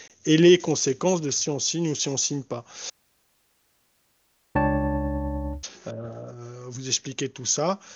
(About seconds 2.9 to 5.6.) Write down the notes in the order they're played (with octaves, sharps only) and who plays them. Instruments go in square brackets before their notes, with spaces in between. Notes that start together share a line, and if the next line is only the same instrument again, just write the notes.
[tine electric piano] C#2 D4 C#5 G5 A5